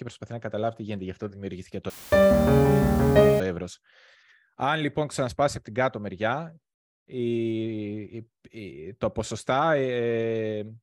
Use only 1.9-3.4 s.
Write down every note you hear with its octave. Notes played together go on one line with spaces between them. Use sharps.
G3 D5
D#2
C#3
G3
D#2
C#3
G#3 D#5